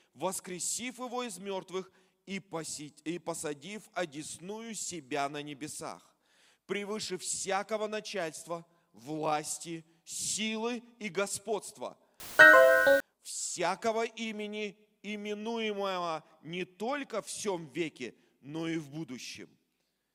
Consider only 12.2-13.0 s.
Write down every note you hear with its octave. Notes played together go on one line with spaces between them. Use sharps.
D#4 E6 F#6 G6 A#6
C5 E5
C#4